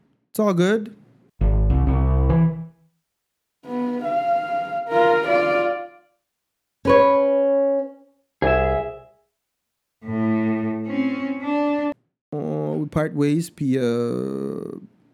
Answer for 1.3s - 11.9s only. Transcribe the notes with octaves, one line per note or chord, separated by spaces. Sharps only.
G#1
C2
C2
E3
B3
F5
F4 A#4
F4 D5
C#4 B4 C#5
C2 G#4 E5
A2
C4 C#4
D4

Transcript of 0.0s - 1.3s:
it's all good,